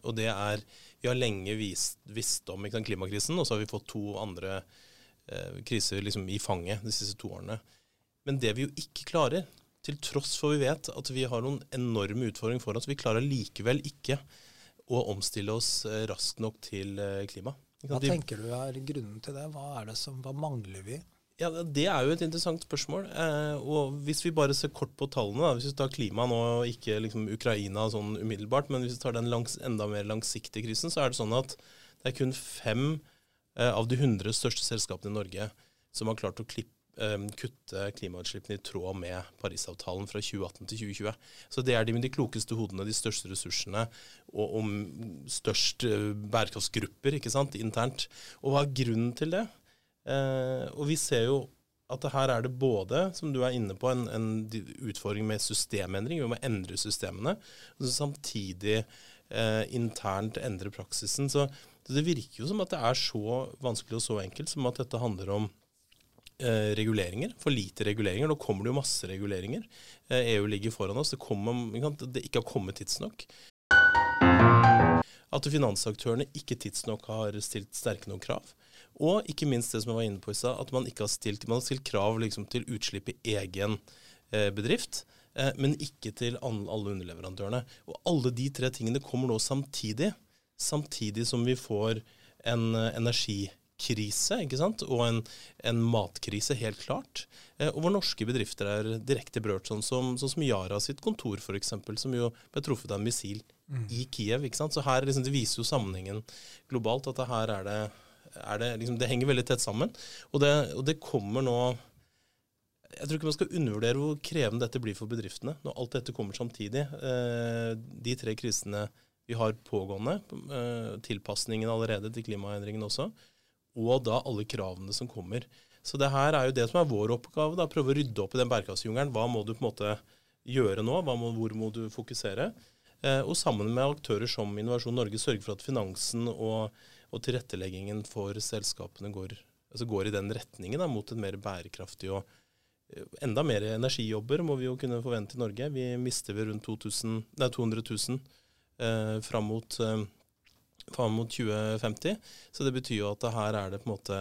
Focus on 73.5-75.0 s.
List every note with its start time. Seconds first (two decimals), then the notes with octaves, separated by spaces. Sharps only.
73.71 F#6
73.95 A#5
74.21 F2
74.39 A#2
74.63 G5
74.79 E2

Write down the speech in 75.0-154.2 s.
At finansaktørene ikke tidsnok har stilt sterke nok krav. Og ikke minst det som jeg var inne på i stad, at man ikke har stilt, man har stilt krav liksom, til utslipp i egen eh, bedrift, men ikke til alle, underleverandørene. Og alle de tre tingene kommer nå samtidig. Samtidig som vi får en eh, krise, ikke sant? og en, en matkrise, helt klart. Eh, og hvor norske bedrifter er direkte berørt, sånn som, sånn som Yara sitt kontor f.eks., som jo ble truffet av en missil mm. i Kiev. ikke sant? Så her liksom, Det viser jo sammenhengen globalt, at det her er det, er det liksom, Det henger veldig tett sammen. Og det, og det kommer nå jeg tror ikke man skal undervurdere hvor krevende dette blir for bedriftene når alt dette kommer samtidig. Eh, de tre krisene vi har pågående, eh, tilpasningen allerede til klimaendringene også, og da alle kravene som kommer. Så det her er jo det som er vår oppgave. da, Prøve å rydde opp i den bærekraftsjungelen. Hva må du på en måte gjøre nå? Må, hvor må du fokusere? Eh, og sammen med aktører som Innovasjon Norge sørge for at finansen og, og tilretteleggingen for selskapene går, altså går, i den retningen da, mot en mer bærekraftig og eh, enda mer energijobber må vi jo kunne forvente i Norge. Vi mister vi rundt 2000, nei, 200 000 eh, fram mot eh, fram mot 2050. Så det betyr jo at her er det på en måte